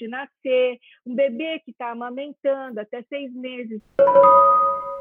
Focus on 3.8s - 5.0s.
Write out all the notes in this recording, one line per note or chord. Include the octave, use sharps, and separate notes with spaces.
C#5
B5
C#5
D#6